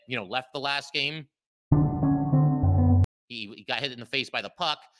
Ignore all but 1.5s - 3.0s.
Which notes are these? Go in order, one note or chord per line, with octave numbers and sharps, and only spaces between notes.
D3 D4
D3 C#4
D3 C4
F#2
B3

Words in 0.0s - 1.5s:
you know left the last game.